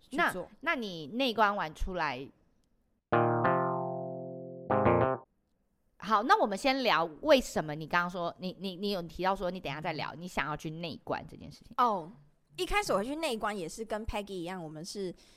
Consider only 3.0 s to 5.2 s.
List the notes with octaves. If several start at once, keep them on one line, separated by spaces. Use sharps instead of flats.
A#2 D#3
C3 F3
G#2 C3
F2 A#2
C3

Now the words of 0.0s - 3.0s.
那那你内观完出来，